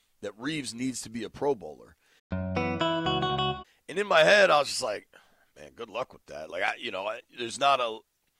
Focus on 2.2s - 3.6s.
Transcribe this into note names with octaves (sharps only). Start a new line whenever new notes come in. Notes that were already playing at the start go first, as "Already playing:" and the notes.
F#2
E3 B3
E3 E4
C#2 F#4
F#4
C#2
F#4